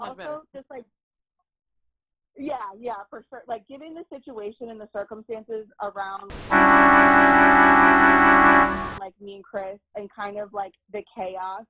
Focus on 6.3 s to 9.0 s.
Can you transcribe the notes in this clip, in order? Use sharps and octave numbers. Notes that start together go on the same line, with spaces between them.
G3 C#4 D4 E4 F#4